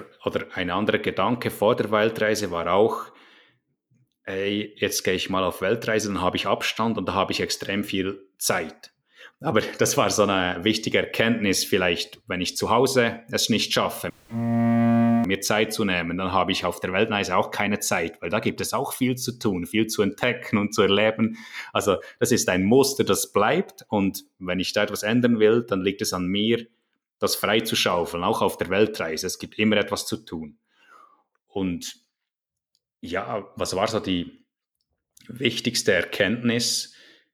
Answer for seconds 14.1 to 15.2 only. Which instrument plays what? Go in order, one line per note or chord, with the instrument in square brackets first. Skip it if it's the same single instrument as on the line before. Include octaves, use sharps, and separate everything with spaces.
[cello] A#2